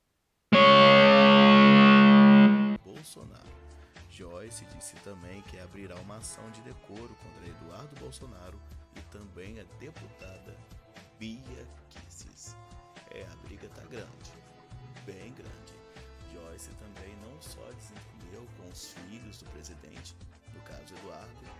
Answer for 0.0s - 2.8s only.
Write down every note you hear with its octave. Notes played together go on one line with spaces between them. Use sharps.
G#3 C#5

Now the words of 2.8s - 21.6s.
Bolsonaro. Joyce disse também que abrirá uma ação de decoro contra Eduardo Bolsonaro e também a deputada Bia Kisses. É, a briga tá grande, bem grande. Joyce também não só desentendeu com os filhos do presidente, no caso Eduardo,